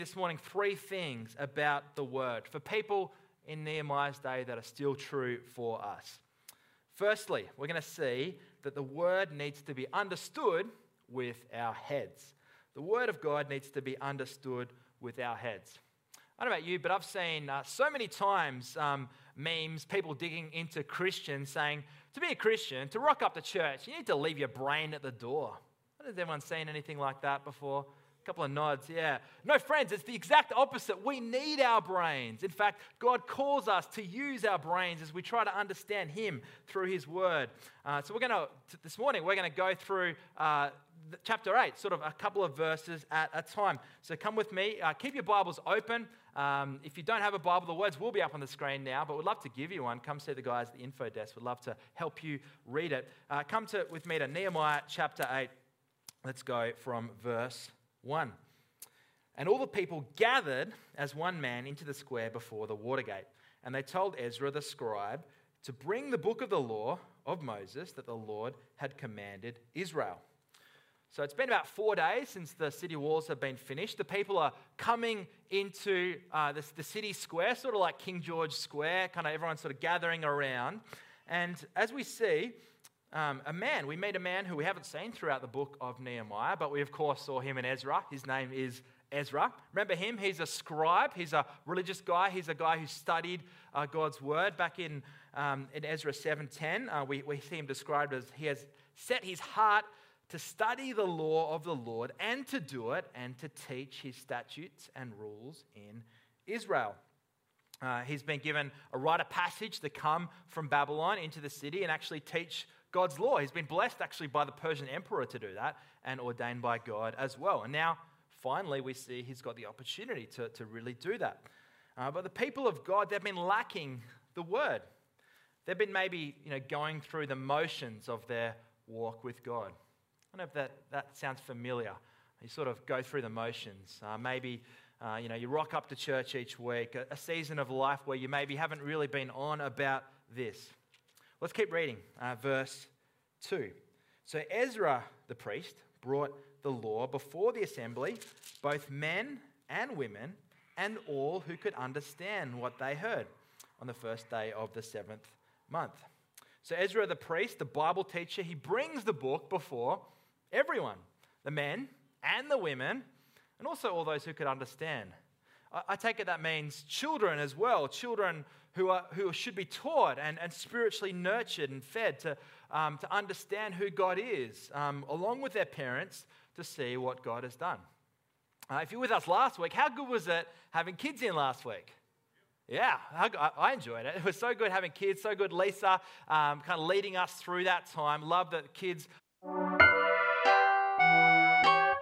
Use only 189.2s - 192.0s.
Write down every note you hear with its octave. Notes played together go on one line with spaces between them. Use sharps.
F#3 D4
B4 D5 E5 F6 F#6 C7
G4 G5 C6
E3 F#5
G4 C#5 G5 C#6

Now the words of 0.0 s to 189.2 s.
this morning three things about the word for people in Nehemiah's day that are still true for us. Firstly, we're going to see that the word needs to be understood with our heads. The word of God needs to be understood with our heads. I don't know about you, but I've seen uh, so many times um, memes, people digging into Christians saying, to be a Christian, to rock up to church, you need to leave your brain at the door. Has anyone seen anything like that before? Couple of nods, yeah. No, friends, it's the exact opposite. We need our brains. In fact, God calls us to use our brains as we try to understand Him through His Word. Uh, so, we're going to, this morning, we're going to go through uh, chapter 8, sort of a couple of verses at a time. So come with me. Uh, keep your Bibles open. Um, if you don't have a Bible, the words will be up on the screen now, but we'd love to give you one. Come see the guys at the info desk. We'd love to help you read it. Uh, come to, with me to Nehemiah chapter 8. Let's go from verse 1. And all the people gathered as one man into the square before the water gate. And they told Ezra the scribe to bring the book of the law of Moses that the Lord had commanded Israel. So it's been about four days since the city walls have been finished. The people are coming into uh, the, the city square, sort of like King George Square, kind of everyone's sort of gathering around. And as we see, um, a man, we meet a man who we haven't seen throughout the book of Nehemiah, but we of course saw him in Ezra. His name is Ezra. Remember him? He's a scribe. He's a religious guy. He's a guy who studied uh, God's word. Back in, um, in Ezra 7.10, uh, we, we see him described as he has set his heart to study the law of the Lord and to do it and to teach his statutes and rules in Israel. Uh, he's been given a rite of passage to come from Babylon into the city and actually teach God's law. He's been blessed actually by the Persian emperor to do that and ordained by God as well. And now, finally, we see he's got the opportunity to, to really do that. Uh, but the people of God, they've been lacking the word. They've been maybe you know, going through the motions of their walk with God. I don't know if that, that sounds familiar. You sort of go through the motions. Uh, maybe uh, you know you rock up to church each week, a, a, season of life where you maybe haven't really been on about this. Let's keep reading. Uh, verse 2. So Ezra the priest brought the law before the assembly, both men and women, and all who could understand what they heard on the first day of the seventh month. So Ezra the priest, the Bible teacher, he brings the book before Everyone, the men and the women, and also all those who could understand. I take it that means children as well, children who, are, who should be taught and, and spiritually nurtured and fed to, um, to understand who God is, um, along with their parents to see what God has done. Uh, if you were with us last week, how good was it having kids in last week? Yeah, I enjoyed it. It was so good having kids, so good. Lisa um, kind of leading us through that time. Love that kids